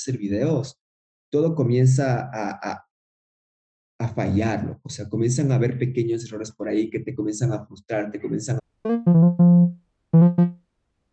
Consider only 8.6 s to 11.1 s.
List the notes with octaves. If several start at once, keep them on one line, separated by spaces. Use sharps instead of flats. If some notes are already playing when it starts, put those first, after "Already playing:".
A3
A#3
F3
E3
F3
F3
E3
F3
F3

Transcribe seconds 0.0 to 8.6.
a hacer videos, todo comienza a, a, a fallar, o sea, comienzan a haber pequeños errores por ahí que te comienzan a frustrar, te comienzan